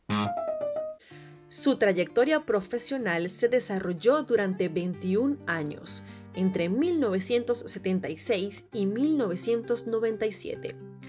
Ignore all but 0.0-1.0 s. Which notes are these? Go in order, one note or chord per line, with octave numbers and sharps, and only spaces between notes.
G#2
F5
E5
D#5
D5
D#5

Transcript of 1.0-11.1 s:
Su trayectoria profesional se desarrolló durante 21 años, entre 1976 y 1997.